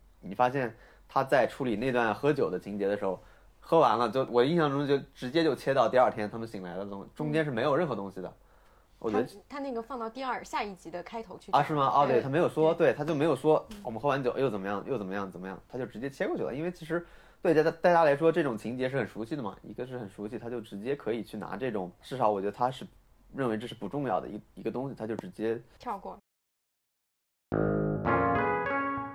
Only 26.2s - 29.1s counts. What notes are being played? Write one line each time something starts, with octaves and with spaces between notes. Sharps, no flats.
G#1
F2 A#2 C#4 F4
G#4 B4
C#4 C#5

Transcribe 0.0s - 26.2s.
你发现他在处理那段喝酒的情节的时候，喝完了就我印象中就直接就切到第二天他们醒来的东，中间是没有任何东西的，我觉他得。他那个放到第二下一集的开头去啊，是吗？哦，对对他没有说，对他就没有说我们喝完酒又怎么样，又怎么样，怎么样，他就直接切过去了。因为其实对大家大家来说，这种情节是很熟悉的嘛，一个是很熟悉，他就直接可以去拿这种，至少我觉得他是认为这是不重要的一一个东西，他就直接跳过。